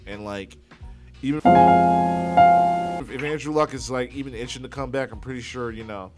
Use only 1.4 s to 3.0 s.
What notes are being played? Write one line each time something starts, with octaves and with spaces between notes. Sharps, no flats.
F2 F3 G#3 F5
G#5
F5
F5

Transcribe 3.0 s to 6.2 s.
if, if Andrew Luck is like even itching to come back, I'm pretty sure you know